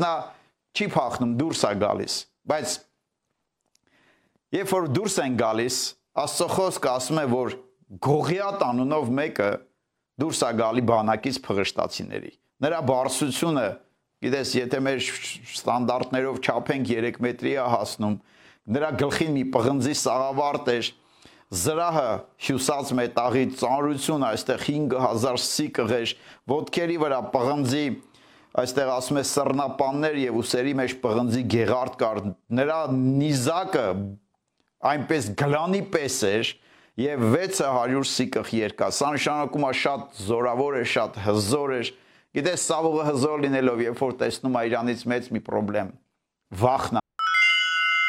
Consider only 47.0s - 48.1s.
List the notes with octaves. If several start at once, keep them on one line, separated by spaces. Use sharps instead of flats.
E6
F#6
C7
F7
F#7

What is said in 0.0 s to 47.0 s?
նա չի փախնում, դուրս է գալիս։ Բայց երբ որ դուրս են գալիս, Աստծո խոսքը ասում է, որ Գողիատ անունով մեկը դուրս է գալի բանակից փղշտացիների։ Նրա բարձությունը, գիտես, եթե մեր ստանդարտներով չափենք 3 մետրի է հասնում, նրա գլխին մի պղնձի սաղավարտ էր, զրահը հյուսած մետաղի ծանրություն այստեղ 5000 սիկղ էր, ոտքերի վրա պղնձի այստեղ ասում է սռնապաններ եւ ուսերի մեջ պղնձի գեղարդ կար նրա նիզակը այնպես գլանի պես էր եւ 600 սիկղ երկա սա նշանակում է շատ զորավոր է շատ հզոր էր գիտես սավուղը հզոր լինելով երբ որ տեսնում է իրանից մեծ մի խնդրեմ վախն